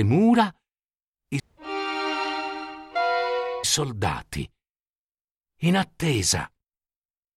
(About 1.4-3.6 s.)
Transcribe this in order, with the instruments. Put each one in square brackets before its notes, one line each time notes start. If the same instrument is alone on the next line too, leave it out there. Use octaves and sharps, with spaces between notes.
[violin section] D#4 G4 F6
[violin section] F#4 B4 [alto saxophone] F5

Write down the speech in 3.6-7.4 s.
soldati, in attesa.